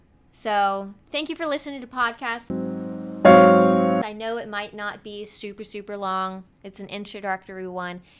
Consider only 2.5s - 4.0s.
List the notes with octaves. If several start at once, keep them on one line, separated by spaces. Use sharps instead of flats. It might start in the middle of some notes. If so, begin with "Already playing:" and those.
Already playing: G#2 F#3 C4
G#2 F#3 C4 C#5 F5